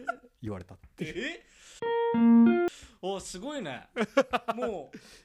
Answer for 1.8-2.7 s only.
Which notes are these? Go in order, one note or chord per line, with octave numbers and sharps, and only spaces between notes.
A#4
A#3
F4